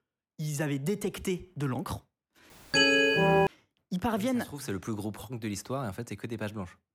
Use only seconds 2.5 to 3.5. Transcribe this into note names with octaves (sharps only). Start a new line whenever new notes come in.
C#4 G#4 A4 G#6 D#7 F#7
E2 E3 F3 G3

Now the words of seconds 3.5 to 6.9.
Ils Ça parviennent, se trouve, c'est le plus gros prank de l'histoire et en fait, c'est que des pages blanches.